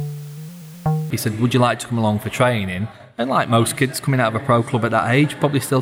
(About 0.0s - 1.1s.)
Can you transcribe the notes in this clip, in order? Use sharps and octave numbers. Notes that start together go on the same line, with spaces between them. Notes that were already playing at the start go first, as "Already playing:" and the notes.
Already playing: D3
D#3
F3
D#3
F3
D#3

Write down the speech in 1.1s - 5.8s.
He said, "Would you like to come along for training?" And like most kids coming out of a pro club at that age, probably still